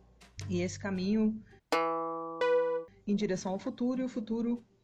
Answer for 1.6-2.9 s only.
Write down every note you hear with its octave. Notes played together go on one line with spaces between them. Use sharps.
E3
B4